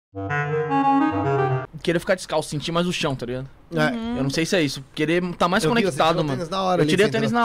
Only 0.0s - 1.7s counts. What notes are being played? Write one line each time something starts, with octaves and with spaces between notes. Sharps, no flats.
G2
D3
D#3
C#4
C#4
D#4
G2
C#3
G4
C3